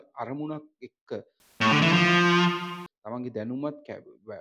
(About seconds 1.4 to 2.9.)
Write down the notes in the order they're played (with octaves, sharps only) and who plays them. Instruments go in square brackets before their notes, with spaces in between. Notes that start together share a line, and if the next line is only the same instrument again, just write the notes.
[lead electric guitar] A2
D3
E3
F3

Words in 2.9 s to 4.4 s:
තමන්ගේ දැනුමත්